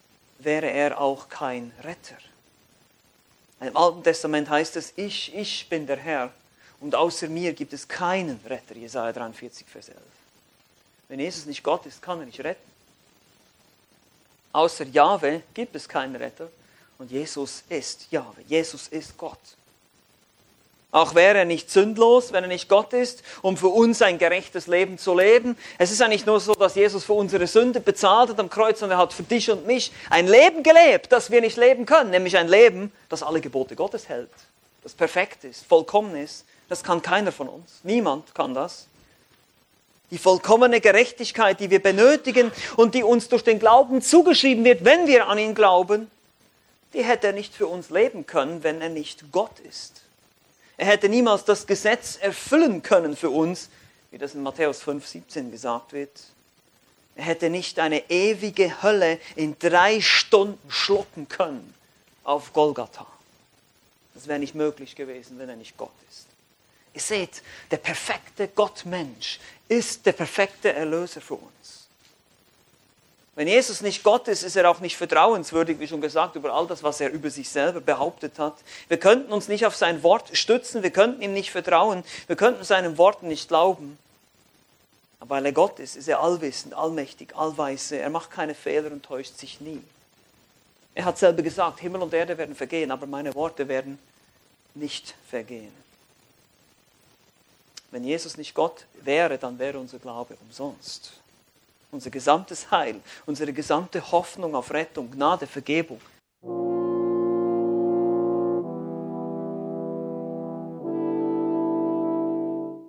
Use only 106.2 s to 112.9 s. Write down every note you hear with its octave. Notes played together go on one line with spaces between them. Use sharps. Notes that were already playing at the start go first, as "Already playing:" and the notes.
A#2 F3 A#3 C#4 F4
E3 G3 B3
D3 G3 B3 E4 A4